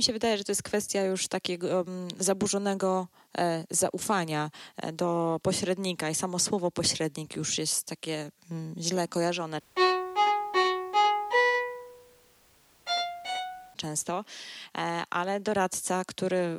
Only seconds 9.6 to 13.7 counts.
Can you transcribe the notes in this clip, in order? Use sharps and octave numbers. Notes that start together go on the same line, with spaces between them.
F#4
G#4
F#4
G#4
B4
F5
F#5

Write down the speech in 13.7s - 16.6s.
często, e, ale doradca, który